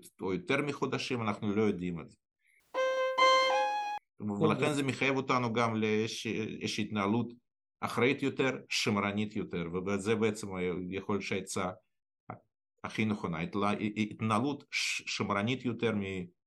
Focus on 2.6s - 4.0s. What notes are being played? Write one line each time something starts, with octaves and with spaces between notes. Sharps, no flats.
C5
C5 C6
G#5